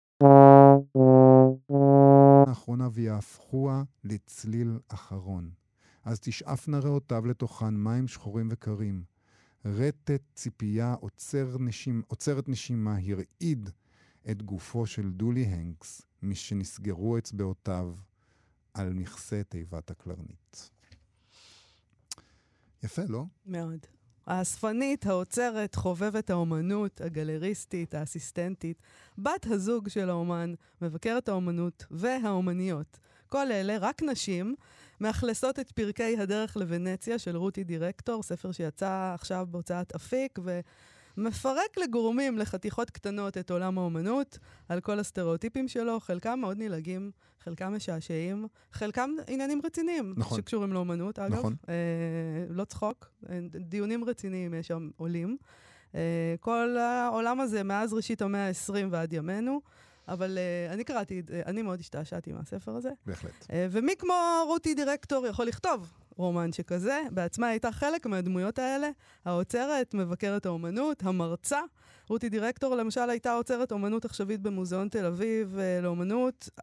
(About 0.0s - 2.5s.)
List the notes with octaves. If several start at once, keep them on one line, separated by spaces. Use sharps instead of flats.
C#3
C3
C#3